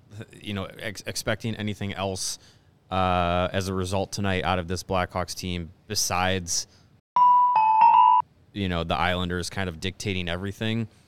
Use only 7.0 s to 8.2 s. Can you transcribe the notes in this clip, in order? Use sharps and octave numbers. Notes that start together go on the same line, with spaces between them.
B5
A5
A#5
B5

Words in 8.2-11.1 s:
you know the Islanders kind of dictating everything